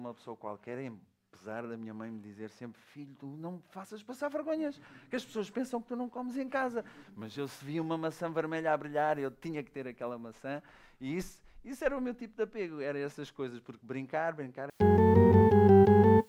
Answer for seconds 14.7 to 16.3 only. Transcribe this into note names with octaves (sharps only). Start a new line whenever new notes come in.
F#2 G#3 G#4
A3 A4
G2 A#3 A#4
A3 A4
G2 G#3 G#4
G3 G4
G2 G#3 G#4
A3 A4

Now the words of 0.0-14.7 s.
uma pessoa qualquer, apesar da minha mãe me dizer sempre: Filho, tu não me faças passar vergonhas, que as pessoas pensam que tu não comes em casa. Mas eu, se via uma maçã vermelha a brilhar, eu tinha que ter aquela maçã, e isso, isso era o meu tipo de apego, eram essas coisas, porque brincar, brincar